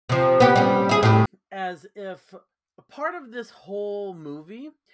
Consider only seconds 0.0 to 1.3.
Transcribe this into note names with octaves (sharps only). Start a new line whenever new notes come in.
C3 F3
B3 G4
G3 C#4
E4 G#4
A2 G4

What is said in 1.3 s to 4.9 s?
as if a part of this whole movie